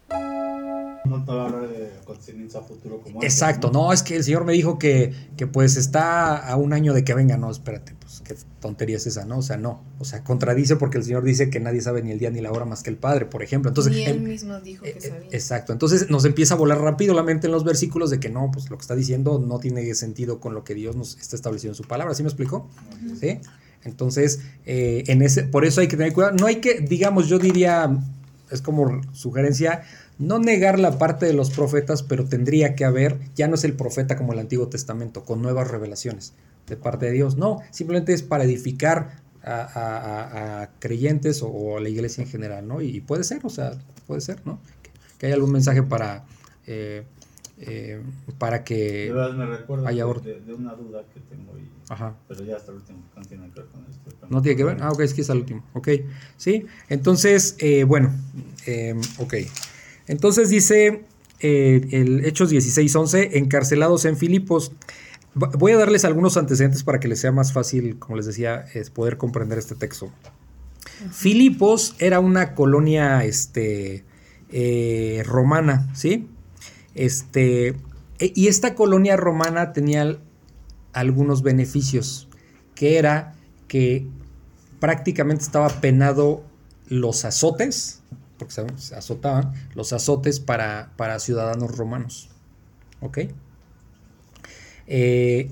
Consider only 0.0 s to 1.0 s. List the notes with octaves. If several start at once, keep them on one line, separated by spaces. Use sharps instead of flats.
C#4 E5 G#5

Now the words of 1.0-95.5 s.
no, no te va a hablar de futuro como antes, Exacto, no, es que el Señor me dijo que, que pues está a un año de que venga, no, espérate, pues qué tontería es esa, ¿no? O sea, no. O sea, contradice porque el Señor dice que nadie sabe ni el día ni la hora más que el Padre, por ejemplo. Entonces, Ni él em- mismo dijo eh, que eh, sabía. Exacto. Entonces nos empieza a volar rápido la mente en los versículos de que no, pues lo que está diciendo no tiene sentido con lo que Dios nos está estableciendo en su palabra. ¿Sí me explicó? ¿Sí? Entonces, eh, en ese, por eso hay que tener cuidado. No hay que, digamos, yo diría, es como sugerencia, no negar la parte de los profetas, pero tendría que haber, ya no es el profeta como el Antiguo Testamento, con nuevas revelaciones de parte de Dios. No, simplemente es para edificar a, a- a- a creyentes o, o a la iglesia en general, ¿no? Y, puede ser, o sea, puede ser, ¿no? Que, que haya algún mensaje para, eh, eh, para que... me recuerdo haya de, una duda que tengo, y, Ajá. pero ya hasta el último, no tiene que ver con esto. No tiene que ver. Ah, ok, es que es al último. Ok, sí. Entonces, eh, bueno, eh, ok. Entonces dice eh, el Hechos 16:11, encarcelados en Filipos. Voy a darles algunos antecedentes para que les sea más fácil, como les decía, es poder comprender este texto. Filipos era una colonia este, eh, romana, ¿sí? Este, e- y esta colonia romana tenía algunos beneficios, que era que prácticamente estaba penado los azotes, porque se se azotaban, los azotes para, para ciudadanos romanos. ¿Ok? Eh,